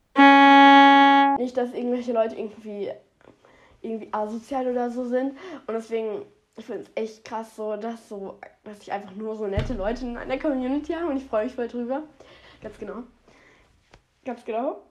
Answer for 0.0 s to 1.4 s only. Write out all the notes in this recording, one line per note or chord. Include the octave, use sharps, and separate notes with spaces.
C#4